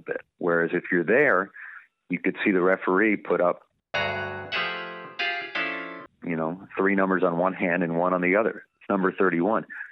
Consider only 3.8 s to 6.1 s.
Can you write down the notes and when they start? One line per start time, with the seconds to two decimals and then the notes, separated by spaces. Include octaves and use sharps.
3.94 D2 G2 F#3 F#4 G#4 A#5
4.52 F3 A3 G4 G#4 E5 F#5
5.19 F4 G4 G#4 F5
5.55 F3 C#4 D4 E4 A4 F5